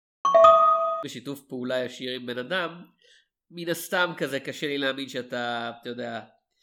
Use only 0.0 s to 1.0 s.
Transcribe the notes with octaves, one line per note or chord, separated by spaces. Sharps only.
C#6
E5
D#6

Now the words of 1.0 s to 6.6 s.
בשיתוף פעולה ישיר עם בן אדם מן הסתם כזה קשה לי להאמין שאתה אתה יודע